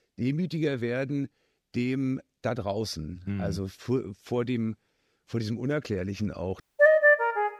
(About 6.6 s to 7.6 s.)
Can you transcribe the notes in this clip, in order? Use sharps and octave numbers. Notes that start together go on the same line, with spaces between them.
D5
D#5
D5
A#4
G#4